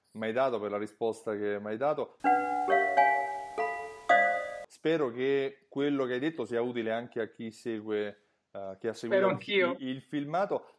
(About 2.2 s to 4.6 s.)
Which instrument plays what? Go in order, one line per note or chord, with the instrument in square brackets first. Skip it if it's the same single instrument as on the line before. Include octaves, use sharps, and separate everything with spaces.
[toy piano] D4 B4 F#5
G4 A#4 C#5 E5 F5
C#5 F5 G#5
A4 F5 B5
C5 D5 D#5 F5 D#6